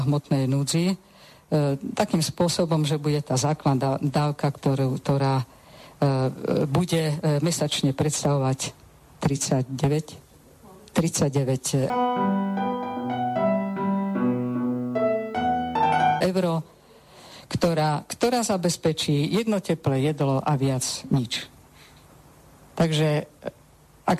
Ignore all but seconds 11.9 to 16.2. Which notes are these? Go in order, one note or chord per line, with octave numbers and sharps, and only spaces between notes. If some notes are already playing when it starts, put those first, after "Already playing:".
Already playing: B3 F#5
G3
B3 G5
G5
B2
F#5
G3 E5
G3
B2
B2
A3 E5
E2 F#5
D#3 A5
G5
F#5
G5